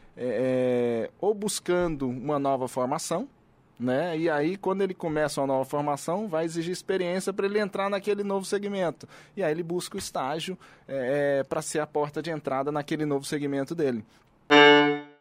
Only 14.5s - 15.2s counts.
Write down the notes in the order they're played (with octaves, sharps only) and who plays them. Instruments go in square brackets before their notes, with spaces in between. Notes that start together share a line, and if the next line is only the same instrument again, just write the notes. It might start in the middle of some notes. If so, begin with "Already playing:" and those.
[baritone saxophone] D3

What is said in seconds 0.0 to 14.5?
é, é ou buscando uma nova formação, né? E aí, quando ele começa uma nova formação, vai exigir experiência para ele entrar naquele novo segmento. E aí ele busca o estágio é, é para ser a porta de entrada naquele novo segmento dele.